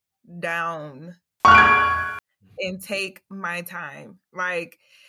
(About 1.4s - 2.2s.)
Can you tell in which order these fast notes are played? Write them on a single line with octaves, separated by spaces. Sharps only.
C#6 F6 F#6 D7 G#6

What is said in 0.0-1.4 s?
down